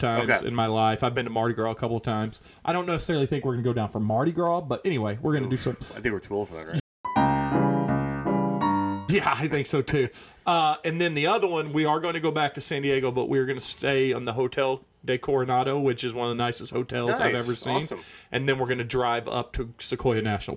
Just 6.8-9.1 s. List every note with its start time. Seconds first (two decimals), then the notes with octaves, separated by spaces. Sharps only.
7.05 B5
7.16 C#2 G5 A#5
7.51 C#3 E3 G3
7.88 C#2
8.25 C#3 E3 G3
8.61 G2 A#5 C#6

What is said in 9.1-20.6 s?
Yeah, I think so too. Uh, and then the other one, we are going to go back to San Diego, but we're going to stay on the Hotel de Coronado, which is one of the nicest hotels I've Nice. ever seen. Awesome. And then we're going to drive up to Sequoia National